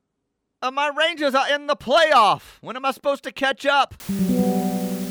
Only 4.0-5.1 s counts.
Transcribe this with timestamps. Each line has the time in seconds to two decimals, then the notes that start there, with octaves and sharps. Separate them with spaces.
4.09 G3
4.19 F#3
4.29 B3
4.39 G3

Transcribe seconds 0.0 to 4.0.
Uh, my Rangers are in the playoff. When am I supposed to catch up?